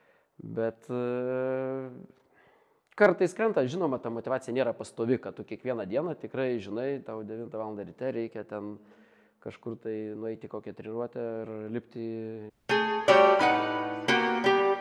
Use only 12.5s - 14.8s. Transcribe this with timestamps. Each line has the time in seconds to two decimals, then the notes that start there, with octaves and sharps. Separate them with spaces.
12.69 A3 G#4
13.08 G3 A3 F#4 G4 C#5 D5
13.39 A2 D#4 B4 F#5
14.08 A#3 B3 F#4 G4
14.44 G3 G4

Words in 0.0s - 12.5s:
Bet e, kartais krenta, žinoma, ta motivacija nėra pastovi, kad tu kiekvieną dieną tikrai žinai, tau 9 val. ryte reikia ten kažkur tai nueiti kokią treniruotę ir lipti